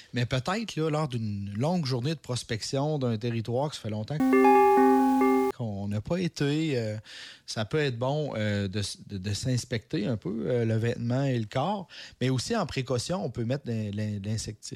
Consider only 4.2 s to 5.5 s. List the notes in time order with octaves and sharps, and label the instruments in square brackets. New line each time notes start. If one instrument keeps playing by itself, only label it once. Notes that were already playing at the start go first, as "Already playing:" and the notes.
Already playing: [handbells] C4
G4
G#5
G4
C4
C4
G4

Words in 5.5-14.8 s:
qu'on n'a pas été, euh, ça peut être bon euh, de, de- de s'inspecter un peu le vêtement et le corps. Mais aussi en précaution, on peut mettre